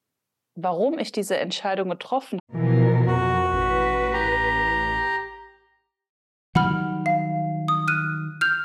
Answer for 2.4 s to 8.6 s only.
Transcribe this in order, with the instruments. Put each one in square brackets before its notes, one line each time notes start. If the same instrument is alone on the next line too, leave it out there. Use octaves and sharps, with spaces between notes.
[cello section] B2 F3 A#4 [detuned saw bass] E3
[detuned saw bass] F2 [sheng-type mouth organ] F#4
[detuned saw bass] A1 [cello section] B4
[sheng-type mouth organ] G4 A#5
[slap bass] D#3 F#3 G3 [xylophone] F#5 B5 F6
[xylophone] F5
D#6
F6 F#6 D#7
F6 G6 F7